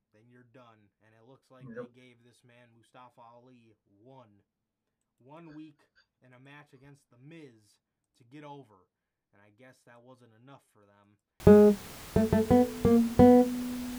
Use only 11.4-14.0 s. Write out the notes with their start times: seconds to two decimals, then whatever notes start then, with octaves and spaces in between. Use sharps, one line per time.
11.47 G#3
12.16 A3
12.33 A3
12.51 B3
12.85 A#3
13.19 B3